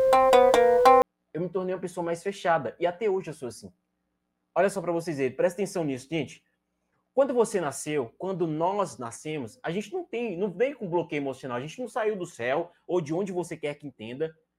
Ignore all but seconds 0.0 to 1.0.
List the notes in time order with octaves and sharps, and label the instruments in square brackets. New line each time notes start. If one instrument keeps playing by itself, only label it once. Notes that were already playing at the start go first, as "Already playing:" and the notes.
Already playing: [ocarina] C5
[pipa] C4
B3
[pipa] A#3 [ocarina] B4
[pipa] C4